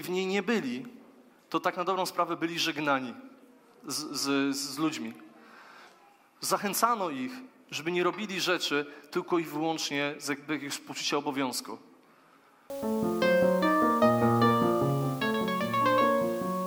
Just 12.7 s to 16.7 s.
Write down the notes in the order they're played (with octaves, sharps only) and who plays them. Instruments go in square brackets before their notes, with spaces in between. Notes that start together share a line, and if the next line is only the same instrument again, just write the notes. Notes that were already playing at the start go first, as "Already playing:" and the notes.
Already playing: [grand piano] C#4
A3
F3
[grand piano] F#3 [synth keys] C5
[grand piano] F#3
[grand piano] D#4 [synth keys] D5
[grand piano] A#3
[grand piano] A#2 [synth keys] D#5
[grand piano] A#2
[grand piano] A#3 [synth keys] D5
[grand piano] F3
C#3
C4
[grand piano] A3 [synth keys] C#5
[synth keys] C#5
[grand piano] F#3
[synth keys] C#5
[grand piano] A#2 [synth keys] D5
[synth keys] C#5
[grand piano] D4 [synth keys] C5
[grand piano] A#3 [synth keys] C#5
[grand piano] F3
F#3